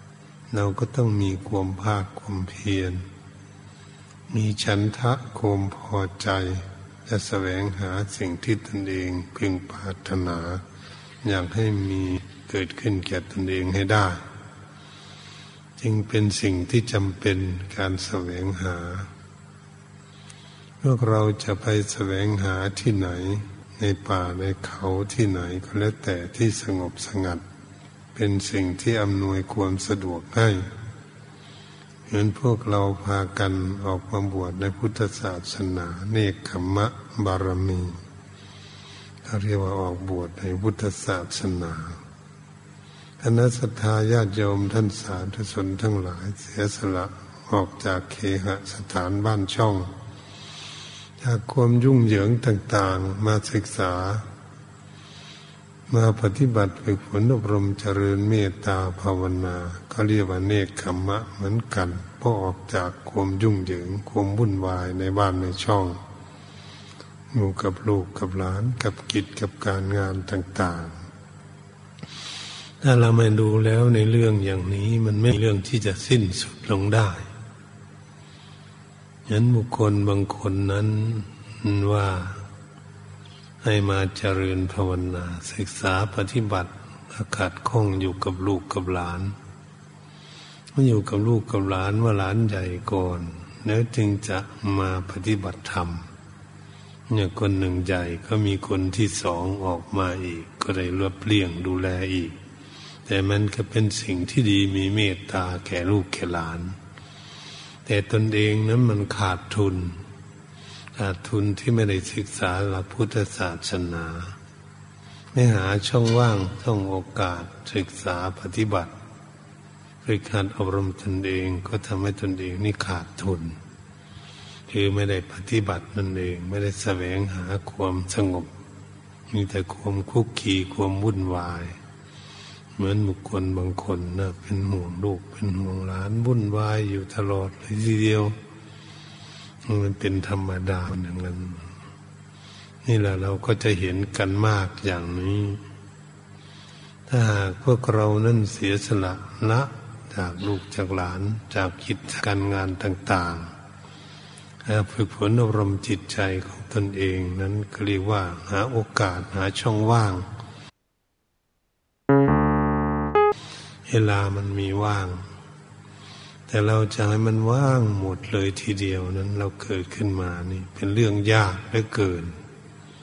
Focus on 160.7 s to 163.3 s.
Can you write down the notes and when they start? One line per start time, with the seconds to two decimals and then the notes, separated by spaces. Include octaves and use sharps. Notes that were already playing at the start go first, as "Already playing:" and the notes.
162.09 C#3
162.28 D2
163.15 G#4